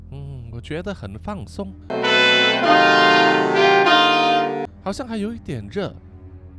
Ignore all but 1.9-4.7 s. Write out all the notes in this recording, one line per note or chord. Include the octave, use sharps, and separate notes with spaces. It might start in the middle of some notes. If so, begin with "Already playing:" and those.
Already playing: B2 F#3 A3 C4
A4 B4
C3 D#3 F#3 A3 D#4 F4
F4 G4
D3 G3 A#3 D#4 F4